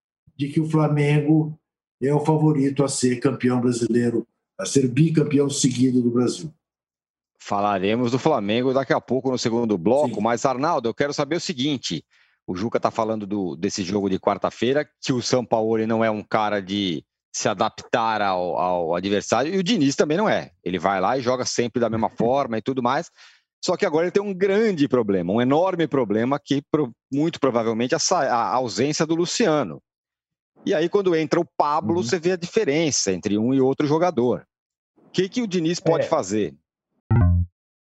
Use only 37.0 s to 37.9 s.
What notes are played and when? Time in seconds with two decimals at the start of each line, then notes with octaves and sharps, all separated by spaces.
37.11 A2
37.16 A#2
37.21 F2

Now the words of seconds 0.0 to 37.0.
de que o Flamengo é o favorito a ser campeão brasileiro, a ser bicampeão seguido do Brasil. Falaremos do Flamengo daqui a pouco no segundo bloco, Sim. mas Arnaldo, eu quero saber o seguinte: o Juca está falando do, desse jogo de quarta-feira, que o São Paulo não é um cara de se adaptar ao, ao, adversário, e o Diniz também não é. Ele vai lá e joga sempre da mesma forma e tudo mais. Só que agora ele tem um grande problema, um enorme problema, que muito provavelmente a, a ausência do Luciano. E aí, quando entra o Pablo, uhum. você vê a diferença entre um e outro jogador. O que, que o Diniz pode é, fazer?